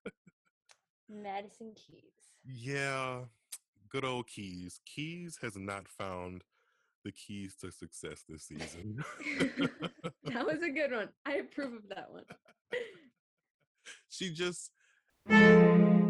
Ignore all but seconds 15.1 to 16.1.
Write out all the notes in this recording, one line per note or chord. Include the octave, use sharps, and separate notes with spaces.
F3 G#3 A4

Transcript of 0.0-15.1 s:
Madison Keys. yeah, good old Keys. Keys has not found the keys to success this season. that was a good one. I approve of that one. she just